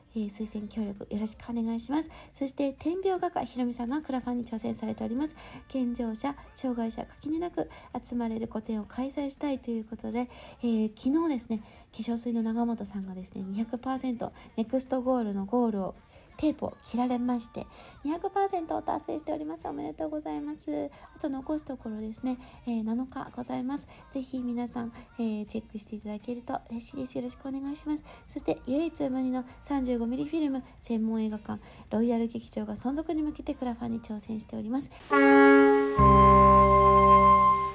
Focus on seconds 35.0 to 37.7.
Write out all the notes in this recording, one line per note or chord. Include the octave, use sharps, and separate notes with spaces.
C#4 G#4
C2 G3 C6